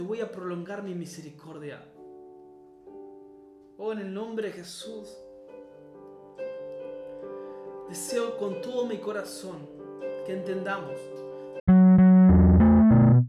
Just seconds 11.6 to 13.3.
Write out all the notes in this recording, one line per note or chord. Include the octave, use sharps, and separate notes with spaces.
F#3
F#3
E2
A3
B2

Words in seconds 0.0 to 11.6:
voy a prolongar mi misericordia. Oh, en el nombre de Jesús, deseo con todo mi corazón que entendamos